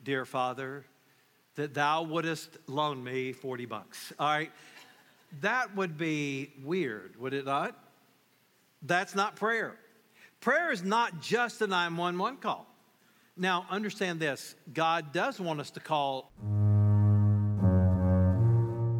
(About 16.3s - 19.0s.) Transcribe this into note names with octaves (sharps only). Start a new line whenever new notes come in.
G#2
F#2
F#2
A#2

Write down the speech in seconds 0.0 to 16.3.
dear Father, that thou wouldest loan me 40 bucks. All right. That would be weird, would it not? That's not prayer. Prayer is not just a 911 call. Now, understand this God does want us to call